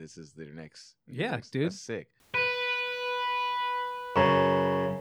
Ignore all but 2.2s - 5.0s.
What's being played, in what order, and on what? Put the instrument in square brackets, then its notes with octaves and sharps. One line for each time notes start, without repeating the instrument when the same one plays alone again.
[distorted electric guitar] B4
[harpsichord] F#2 C#3 [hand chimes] C#5 A#5 C#6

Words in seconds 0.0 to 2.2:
this is their next. Yeah, next- dude. That's sick.